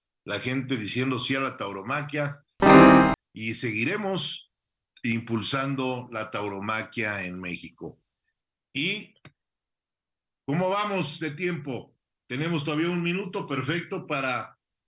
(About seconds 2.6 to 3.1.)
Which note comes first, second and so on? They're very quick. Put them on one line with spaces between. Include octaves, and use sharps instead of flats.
G3 D#3 C4 E3